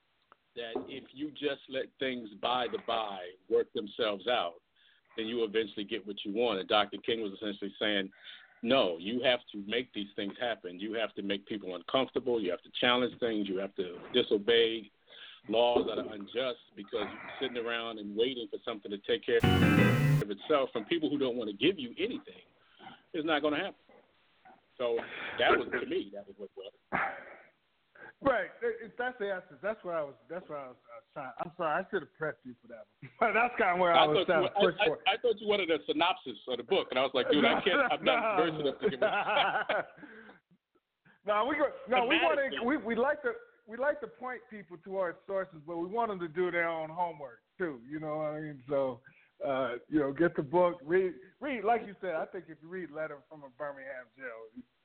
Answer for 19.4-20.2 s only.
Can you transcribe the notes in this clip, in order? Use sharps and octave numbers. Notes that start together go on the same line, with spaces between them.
F#2 C#3 F3 A#3 F#4
E3 F3 G#3 C4 D4
B2 G#3 A#3 C4 G#4 B4
D3 C4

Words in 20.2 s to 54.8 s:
of itself from people who don't want to give you anything. It's not going to happen. So that was to me that was what was. Right, that's the essence. That's what I was. That's what I was, was trying. I'm sorry, I should have prepped you for that one. But that's kind of where I, I was trying to push I, for. I, I, thought you wanted a synopsis of the book, and I was like, dude, I can't. I'm not versed enough to give No, we go. No, we want to. We we like to we like to point people towards sources, but we want them to do their own homework too. You know what I mean? So, uh, you know, get the book, read, read. Like you said, I think if you read "Letter from a Birmingham Jail," you,